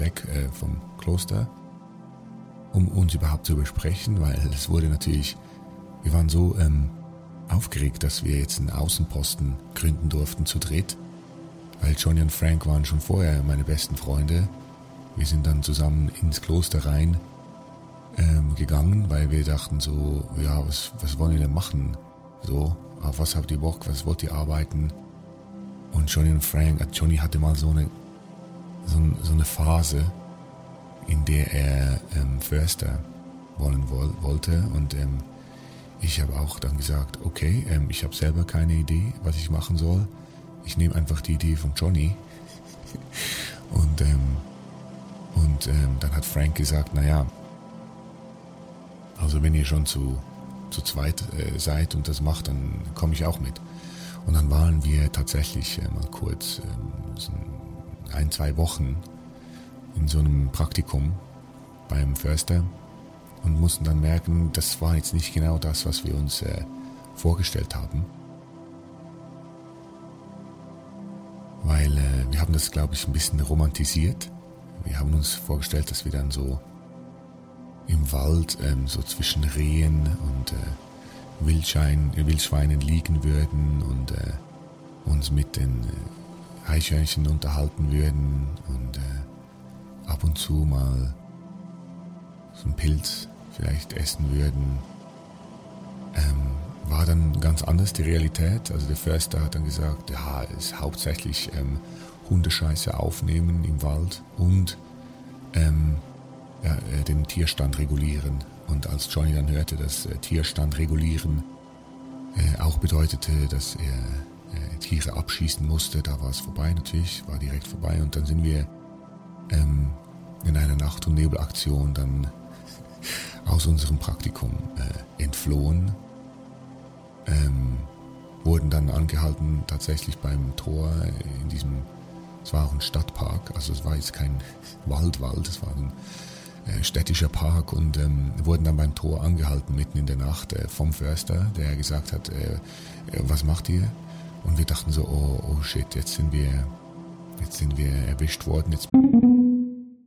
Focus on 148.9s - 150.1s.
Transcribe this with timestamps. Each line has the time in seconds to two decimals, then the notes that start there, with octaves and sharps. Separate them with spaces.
148.94 C4
149.04 C#4
149.13 A#3
149.23 B3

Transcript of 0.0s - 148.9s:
weg äh, vom Kloster, um uns überhaupt zu besprechen, weil es wurde natürlich wir waren so ähm, aufgeregt, dass wir jetzt einen Außenposten gründen durften zu dritt, weil Johnny und Frank waren schon vorher meine besten Freunde. Wir sind dann zusammen ins Kloster rein ähm, gegangen, weil wir dachten so, ja, was, was wollen wir denn machen? So, auf was habt ihr Bock, was wollt ihr arbeiten? Und Johnny und Frank, äh, Johnny hatte mal so eine, so, so eine Phase, in der er ähm, Förster wollen wollte und ähm, ich habe auch dann gesagt, okay, ähm, ich habe selber keine Idee, was ich machen soll. Ich nehme einfach die Idee von Johnny. und ähm, und ähm, dann hat Frank gesagt, naja, also wenn ihr schon zu, zu zweit äh, seid und das macht, dann komme ich auch mit. Und dann waren wir tatsächlich äh, mal kurz ähm, so ein, zwei Wochen in so einem Praktikum beim Förster und mussten dann merken, das war jetzt nicht genau das, was wir uns äh, vorgestellt haben. Weil äh, wir haben das, glaube ich, ein bisschen romantisiert. Wir haben uns vorgestellt, dass wir dann so im Wald, ähm, so zwischen Rehen und äh, Wildschweinen liegen würden und äh, uns mit den äh, Eichhörnchen unterhalten würden und äh, ab und zu mal so einen Pilz vielleicht essen würden. Ähm, war dann ganz anders die Realität. Also der Förster hat dann gesagt, ja, es ist hauptsächlich ähm, Hundescheiße aufnehmen im Wald und ähm, ja, äh, den Tierstand regulieren. Und als Johnny dann hörte, dass äh, Tierstand regulieren äh, auch bedeutete, dass er Tiere abschießen musste, da war es vorbei natürlich, war direkt vorbei. Und dann sind wir ähm, in einer Nacht- und Nebelaktion dann aus unserem Praktikum äh, entflohen, ähm, wurden dann angehalten tatsächlich beim Tor in diesem, es war auch ein Stadtpark, also es war jetzt kein Waldwald, es war ein äh, städtischer Park und ähm, wurden dann beim Tor angehalten mitten in der Nacht äh, vom Förster, der gesagt hat, äh, äh, was macht ihr? Und wir dachten so, oh, oh shit, jetzt sind wir, jetzt sind wir erwischt worden, jetzt